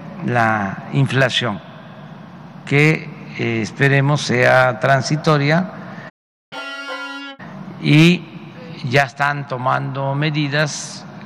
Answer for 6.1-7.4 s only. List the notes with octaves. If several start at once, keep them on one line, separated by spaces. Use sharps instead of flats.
C4 C#4 A4 E5 F6
C5 F#5 B5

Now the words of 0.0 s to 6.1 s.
la inflación, que eh, esperemos sea transitoria